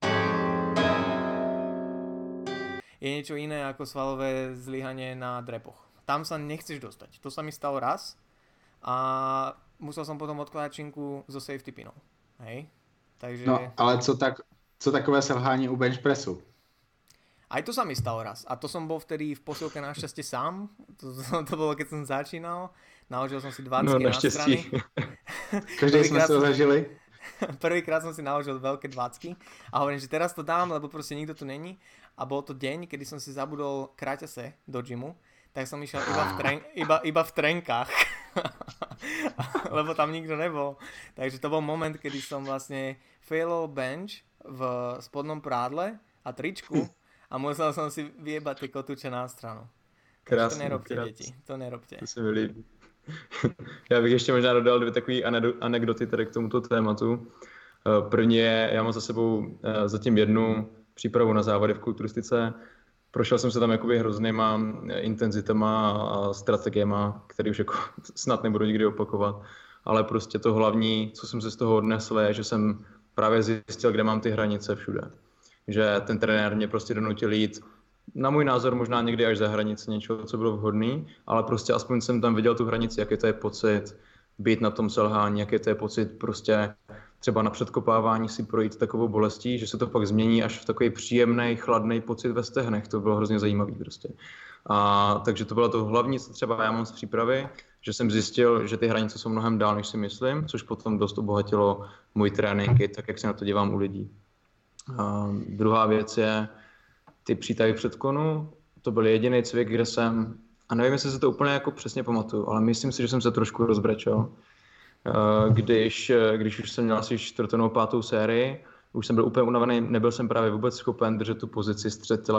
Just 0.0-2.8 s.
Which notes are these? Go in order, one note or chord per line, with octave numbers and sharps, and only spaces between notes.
F2 G#2 G4 C#5 B5
F#2 C3 E4 G#4 D#5 E5
G4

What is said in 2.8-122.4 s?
je niečo iné ako svalové zlyhanie na drepoch. Tam sa nechceš dostať. To sa mi stalo raz a musel som potom odkladať činku zo safety pinou, hej. Takže... No, ale co, tak, co takové selhání u bench pressu? Aj to sa mi stalo raz. A to som bol vtedy v posilke našťastie sám. To, to, to bolo, keď som začínal. Naložil som si 20 no, na strany. Každý sme sa zažili. Prvýkrát som si naložil veľké 20 a hovorím, že teraz to dám, lebo proste nikto tu není. A bol to deň, kedy som si zabudol kráťase do gymu, tak som išiel iba v, tren, iba, iba v trenkách. lebo tam nikto nebol. Takže to bol moment, kedy som vlastne failol bench v spodnom prádle a tričku a musel som si vyjebať ty kotuče na stranu. Krásný, to nerobte, krásný. děti, to nerobte. To se mi líbí. já bych ještě možná dodal dvě takové anekdoty tady k tomuto tématu. Eh, první je, já mám za sebou eh, zatím jednu přípravu na závody v kulturistice. Prošel jsem se tam jakoby hroznýma eh, intenzitama a strategiema, které už jako snad nebudu nikdy opakovat. Ale prostě to hlavní, co jsem se z toho odnesl, je, že jsem právě zjistil, kde mám ty hranice všude že ten trenér mě prostě donutil jít na můj názor možná někdy až za hranici něčeho, co bylo vhodný, ale prostě aspoň jsem tam viděl tu hranici, jaký to je pocit být na tom selhání, jaký to je pocit prostě třeba na předkopávání si projít takovou bolestí, že se to pak změní až v takový příjemný, chladný pocit ve stehnech. To bylo hrozně zajímavý prostě. A, takže to bylo to hlavní, co třeba já mám z přípravy, že jsem zjistil, že ty hranice jsou mnohem dál, než si myslím, což potom dost obohatilo můj tréninky, tak jak se na to dívám u lidí. A druhá věc je ty přítavy předkonu. To byl jediný cvik, kde jsem, a nevím, jestli se to úplně jako přesně pamatuju, ale myslím si, že jsem se trošku rozbrečel. Když, když už jsem měl asi čtvrtou pátou sérii, už jsem byl úplně unavený, nebyl jsem právě vůbec schopen držet tu pozici, střed těla